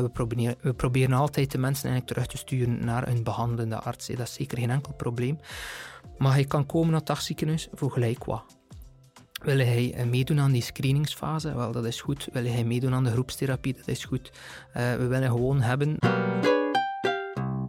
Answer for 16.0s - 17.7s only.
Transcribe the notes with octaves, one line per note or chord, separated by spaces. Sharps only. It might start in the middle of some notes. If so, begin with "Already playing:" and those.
B2 F#3 G3 A#3 B3
D4 G#4 B4 C#5
G5
G4 F5
C2